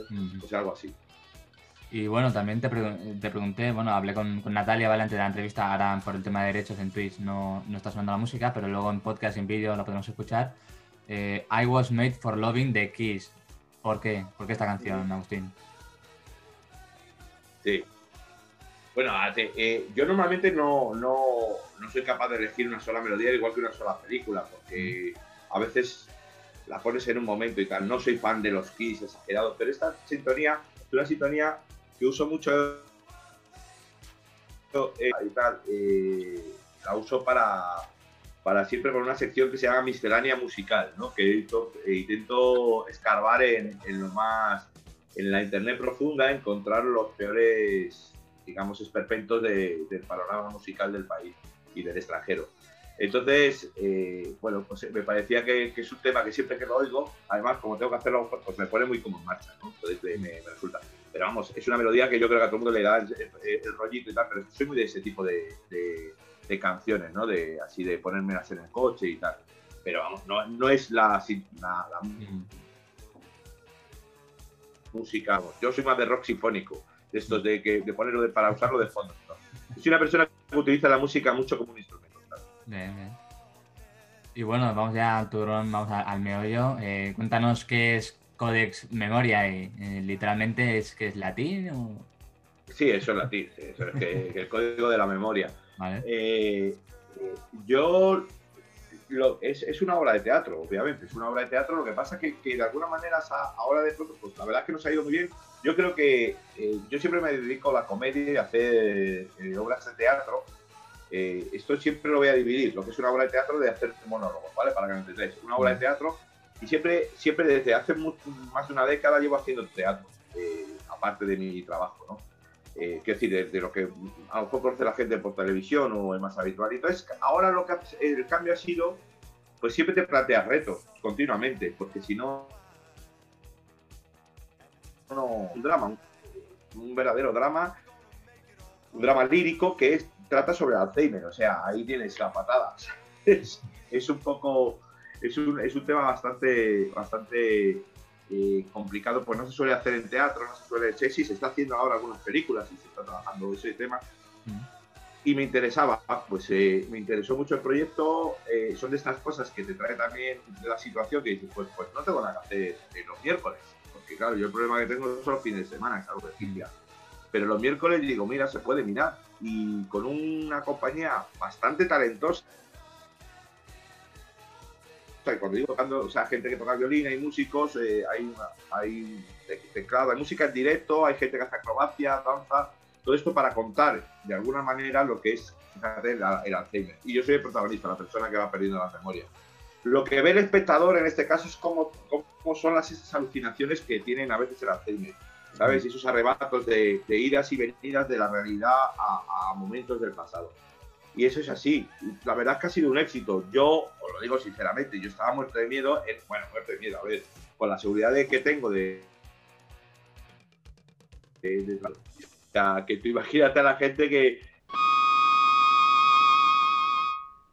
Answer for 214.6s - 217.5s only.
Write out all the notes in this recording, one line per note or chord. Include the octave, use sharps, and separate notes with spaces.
C#6 D#6